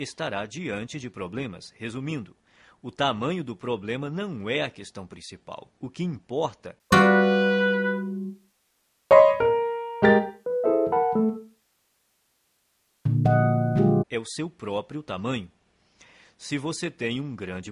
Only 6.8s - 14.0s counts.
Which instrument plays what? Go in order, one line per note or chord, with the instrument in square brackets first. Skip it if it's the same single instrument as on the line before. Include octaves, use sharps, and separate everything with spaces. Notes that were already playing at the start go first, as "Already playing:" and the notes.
[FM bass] G3 [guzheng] F4 F#4 D5 [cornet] B4
[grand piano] C#5 D#5 B5 C6
A#4
G#3 G4 A#4 A6
[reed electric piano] B4
E4 G#4 A4 C5 E5
A#4 F#5 A5 B5
A3 A4
[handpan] A#2 D3
A#2 F3 D#5 F#5
D3 F3 F#3 G#3 F4 G4